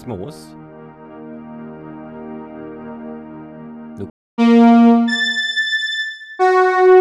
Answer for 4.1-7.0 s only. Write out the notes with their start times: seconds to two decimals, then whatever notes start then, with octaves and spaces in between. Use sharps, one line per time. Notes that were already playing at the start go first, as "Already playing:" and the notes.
4.38 A#3
5.07 A6
6.39 F#4